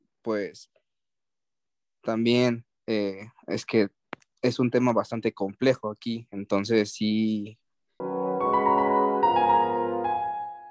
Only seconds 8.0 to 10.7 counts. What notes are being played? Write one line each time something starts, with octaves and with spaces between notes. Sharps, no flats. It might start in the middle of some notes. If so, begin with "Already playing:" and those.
Already playing: D#3 F#3 C#4 F#4 B4
C#3 G#3 C#4 F#4 B4 C#6
B5
A#5
B5
G#2 F3 B3 F4 A#4 A#5
G#5
A#5
G#5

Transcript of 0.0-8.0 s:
pues también eh, es que es un tema bastante complejo aquí. Entonces, sí,